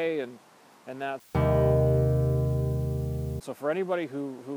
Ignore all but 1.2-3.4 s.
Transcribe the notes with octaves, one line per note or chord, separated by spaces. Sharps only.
D#2 C3 G3